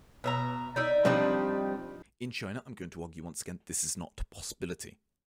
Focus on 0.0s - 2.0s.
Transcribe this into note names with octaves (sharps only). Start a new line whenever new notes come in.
B2 E5 A#5
D#4 D5 E5
F3 G3 C4 D4 D#4 G4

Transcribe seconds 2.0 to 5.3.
In China, I'm going to argue once again, this is not a possibility.